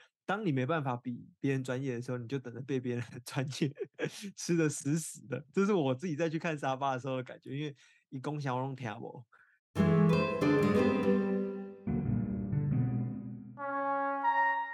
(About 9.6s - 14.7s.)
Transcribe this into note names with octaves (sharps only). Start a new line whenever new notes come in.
D3 E3 F#3 G#3 A3
B4 C5
D3 D4 G#4 C5 D5
G#2 G#3
B3 C4 G4 C5
G3
D2 D3 F#3 A#3
C2 G2 A#2
D3
B2 G#3 B3 C4
C#4
A#5